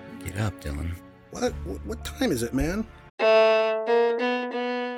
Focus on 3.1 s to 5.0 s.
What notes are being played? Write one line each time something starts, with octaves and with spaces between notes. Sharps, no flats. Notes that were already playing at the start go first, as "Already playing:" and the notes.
A3
A#3
B3
B3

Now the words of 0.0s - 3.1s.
Get up, Dylan. What, what? What time is it, man?